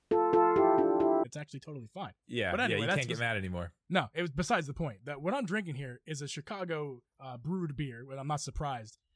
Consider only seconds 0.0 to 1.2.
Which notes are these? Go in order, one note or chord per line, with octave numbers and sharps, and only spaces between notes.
F4 A4
F4 A4
E4 G4
D4 F4
E4 G4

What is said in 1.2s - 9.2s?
it's actually totally fine. Yeah, But anyway, yeah, you can't get mad anymore. No, it was besides the point. That what I'm drinking here is a Chicago uh, brewed beer, and I'm not surprised.